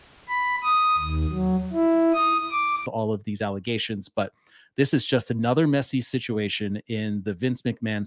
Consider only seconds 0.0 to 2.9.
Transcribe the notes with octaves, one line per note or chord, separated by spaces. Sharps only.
B5
D#6
D#2
F#3
E4
D#6
D6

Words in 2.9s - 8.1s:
all of these allegations. But this is just another messy situation in the Vince McMahon